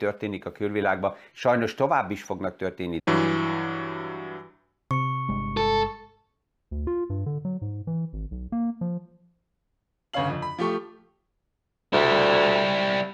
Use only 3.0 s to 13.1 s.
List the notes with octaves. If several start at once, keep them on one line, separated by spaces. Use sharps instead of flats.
G2 E3 F#3
C3 C#6 C#7
G1 G#3
A4
D2
F4
G2
D3
F#3
G#2
E3
G#1
B1
A#3
F3
G1 C#3 C#4 C#5 F5 F#7
F2
B5
F3 A3 G4 G5 C#6
D2 G3 E4